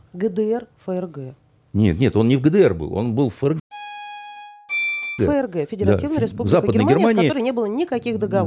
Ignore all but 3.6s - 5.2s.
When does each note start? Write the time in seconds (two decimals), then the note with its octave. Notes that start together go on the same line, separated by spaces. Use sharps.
3.72 G#5
4.69 D6